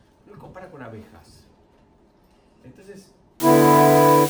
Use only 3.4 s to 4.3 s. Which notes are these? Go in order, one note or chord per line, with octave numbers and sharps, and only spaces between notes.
D3 B3 E4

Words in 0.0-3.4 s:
Uno compara con abejas. Entonces,